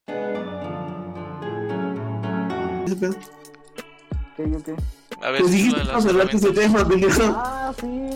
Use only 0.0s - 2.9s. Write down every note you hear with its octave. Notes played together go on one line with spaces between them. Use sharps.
G#3 B3 D4
F#2 D5
D3 F3
F#2
D3 F3
A2 G#4
F#3 A3 C#4
A2
F#3 A3 C#4
F2 F#4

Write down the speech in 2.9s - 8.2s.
ese pedo? ¿Qué, yo qué? A ver, Pues si dijiste de que las vamos a hablar de ese herramientas. tema, pendejo. Ah, sí,